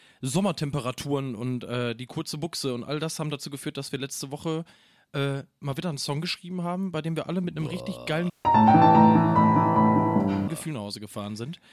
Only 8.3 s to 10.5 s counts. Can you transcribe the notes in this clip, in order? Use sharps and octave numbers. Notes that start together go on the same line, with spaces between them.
A#5
A2 A5
G5
E3
A5
A2 A#5
E3
A2 B5
E3
A2 B5
E3
G2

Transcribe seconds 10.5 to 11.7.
Gefühl nach Hause gefahren sind.